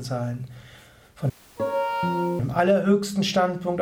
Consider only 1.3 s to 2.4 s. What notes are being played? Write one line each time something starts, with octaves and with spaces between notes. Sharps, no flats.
A#4 C#5
F3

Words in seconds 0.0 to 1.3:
sein. Von